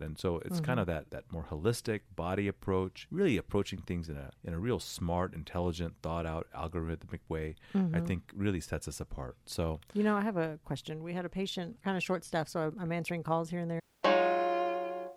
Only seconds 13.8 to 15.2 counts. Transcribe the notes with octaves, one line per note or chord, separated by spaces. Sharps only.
F#3 G#3 D#4 F4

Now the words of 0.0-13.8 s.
And so it's Mm-hmm. kind of that that more holistic body approach really approaching things in a in a real smart intelligent thought out algorithmic way Mm-hmm. i think really sets us apart so You know, I have a question. We had a patient, kind of short staff, so I'm- answering calls here and there